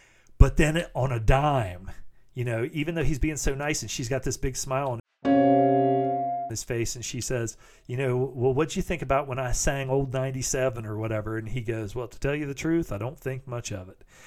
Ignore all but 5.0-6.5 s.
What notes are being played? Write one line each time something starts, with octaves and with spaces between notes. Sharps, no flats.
C3 C#4 F5